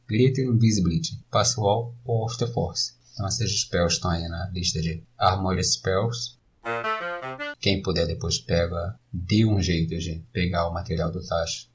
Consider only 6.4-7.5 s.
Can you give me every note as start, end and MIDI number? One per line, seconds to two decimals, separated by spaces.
6.65 6.78 46
6.84 6.96 57
7.00 7.16 53
7.22 7.33 48
7.39 7.51 62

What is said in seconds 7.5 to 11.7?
Quem puder depois pega, dê um jeito de pegar o material do Tacho.